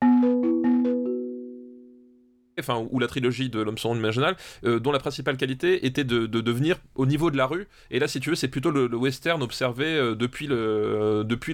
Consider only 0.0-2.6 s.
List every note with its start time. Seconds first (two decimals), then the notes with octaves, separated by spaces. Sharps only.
0.02 B3
0.23 B4
0.43 E4
0.64 B3
0.85 B4
1.06 F#4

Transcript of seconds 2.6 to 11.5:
enfin ou la trilogie de l'homme sans nom imaginal euh, dont la principale qualité était de, de, devenir au niveau de la rue. Et là si tu veux c'est plutôt le, western observé euh, depuis le euh, depuis